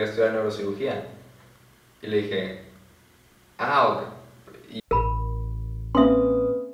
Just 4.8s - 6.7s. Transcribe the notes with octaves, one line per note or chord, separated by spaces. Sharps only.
A1 A#4 B5
A#3 C4 C#4 B4 E5 C6 D#6